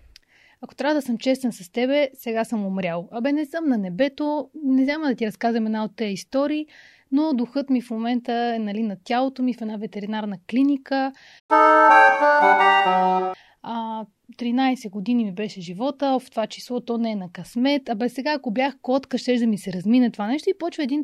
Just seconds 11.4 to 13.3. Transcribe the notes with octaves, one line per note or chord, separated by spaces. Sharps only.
D#4 A4
C#5 G5
D4
G3 F#5
G4 A#5
F#3